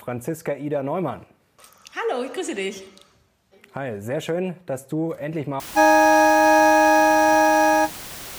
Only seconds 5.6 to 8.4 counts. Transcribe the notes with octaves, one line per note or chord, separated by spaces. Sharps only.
D#4 G#5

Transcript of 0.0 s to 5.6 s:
Franziska Ida Neumann. Hallo, ich grüße dich. Hi, sehr schön, dass du endlich mal